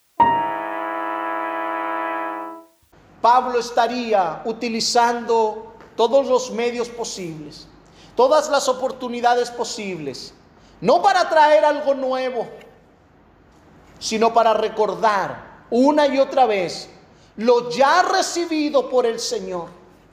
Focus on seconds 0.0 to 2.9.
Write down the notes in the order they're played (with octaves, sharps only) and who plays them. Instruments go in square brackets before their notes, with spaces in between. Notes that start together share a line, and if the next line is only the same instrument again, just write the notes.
[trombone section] G#2 E4 [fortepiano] A#5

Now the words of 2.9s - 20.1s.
Pablo estaría utilizando todos los medios posibles, todas las oportunidades posibles, no para traer algo nuevo, sino para recordar una y otra vez lo ya recibido por el Señor.